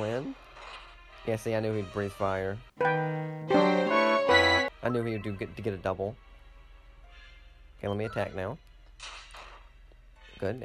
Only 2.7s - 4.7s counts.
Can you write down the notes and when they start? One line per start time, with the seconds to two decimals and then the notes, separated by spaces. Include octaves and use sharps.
2.81 D#3 B4 G5
3.51 F#3 D4 G4 C5 G5
3.90 A3 E4 B4 C#5 C#6
4.29 F2 E4 B4 F#5 G#5 B6